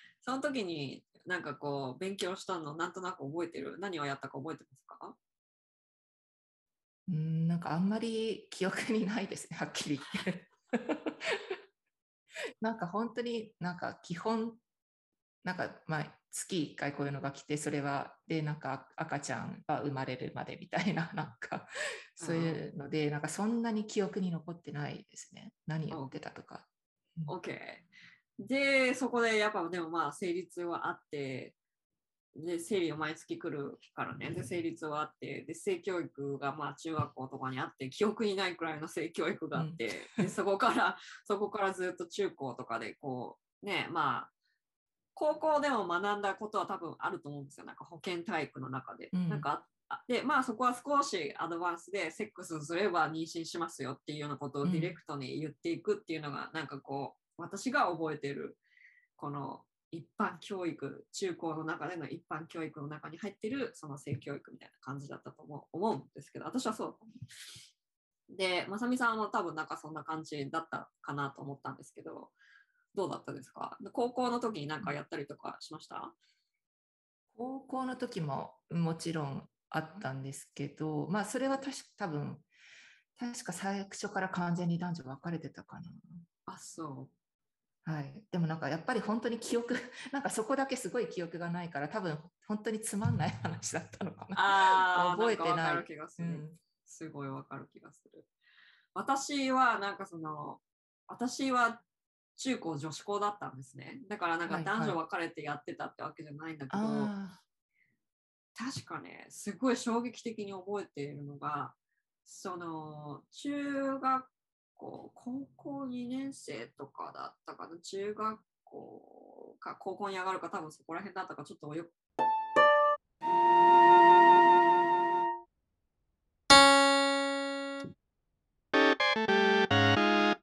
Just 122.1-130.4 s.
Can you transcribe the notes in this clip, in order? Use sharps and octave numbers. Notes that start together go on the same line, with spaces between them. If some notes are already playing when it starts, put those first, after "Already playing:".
A5
D5
F4 A#5
C#4
C#4 D#4 G4 A4
C5 D5 G#5 C6
A3
G3 A3 G4
G#2 C#4 F5 F#5 A#5
G#3 D#4 F4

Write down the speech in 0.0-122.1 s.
その時になんかこう勉強したのなんとなく覚えてる？何をやったか覚えてますか？うんなんかあんまり記憶にないですね、はっきり言って。なんか本当になんか基本、なんかまあ月1回こういうのが来て、それはでなんか赤ちゃんが生まれるまでみたいな、 なんか そういうので、なんかそんなに記憶に残ってないですね。何言ってたとか。OK。で、そこでやっぱでもまあ成立はあって、で、生理を毎月来るからね。で、成立はあって、で、性教育がまあ中学校とかにあって、記憶にないくらいの性教育があって、で、そこから、そこからずっと中高とかでこう、ね、まあ、高校でも学んだことは多分あると思うんですよ。なんか保健体育の中で。うんなんかで、まあそこは少しアドバンスでセックスすれば妊娠しますよっていうようなことをディレクトに言っていくっていうのが、なんかこう、私が覚えてる、この一般教育、中高の中での一般教育の中に入ってるその性教育みたいな感じだったと思う思うんですけど、私はそう。で、まさみさんも多分なんかそんな感じだったかなと思ったんですけど、どうだったですか？高校の時になんかやったりとかしました？高校の時ももちろんあったんですけど、まあそれは確か多分、確か最初から完全に男女分かれてたかな。あ、そう。はい、でもなんかやっぱり本当に記憶、なんかそこだけすごい記憶がないから、多分本当につまんない話だったのかな。ああ、覚えてないする。うん、すごいわかる気がする。私はなんかその、私は中高女子校だったんですね。だからなんかはいはい男女分かれてやってたってわけじゃないんだけど、あ確かね、すごい衝撃的に覚えているのが、その中学 校、高校2年生とかだったかな、中学校か高校に上がるか多分そこら辺だったかちょっとよく